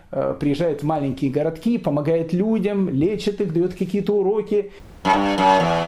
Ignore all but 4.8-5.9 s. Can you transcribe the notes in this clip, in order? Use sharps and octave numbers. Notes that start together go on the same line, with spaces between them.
F#2
G2
F#2
E2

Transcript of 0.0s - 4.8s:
Э, приезжает в маленькие городки, помогает людям, лечит их, дает какие-то уроки.